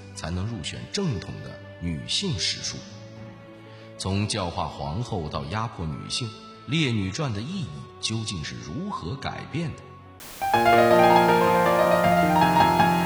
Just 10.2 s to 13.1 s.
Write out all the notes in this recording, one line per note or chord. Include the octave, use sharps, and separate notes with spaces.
G5
A#2 G#5
F5
A#2
D#5
F3 D#5
G5
G#5
F3 A#5
G#5
F3 A#4
C5
F3
C5
F3 D5
D#5
F3
D#5
F2 F5
D#5
F5
D#3
G5
A#5
C3 G#5
A#5
F2 G#5
F2 G#5